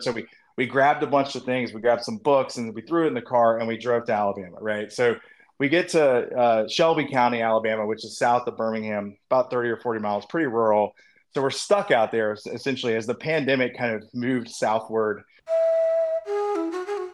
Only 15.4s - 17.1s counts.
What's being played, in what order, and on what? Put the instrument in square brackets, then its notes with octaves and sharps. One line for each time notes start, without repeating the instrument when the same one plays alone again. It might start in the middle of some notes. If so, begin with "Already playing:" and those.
[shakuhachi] E5
G#4
E4
F#4
G#4
F#4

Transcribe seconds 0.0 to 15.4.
So we we grabbed a bunch of things. We grabbed some books and we threw it in the car and we drove to Alabama, right? So we get to uh, Shelby County, Alabama, which is south of Birmingham, about 30 or 40 miles, pretty rural. So we're stuck out there essentially as the pandemic kind of moved southward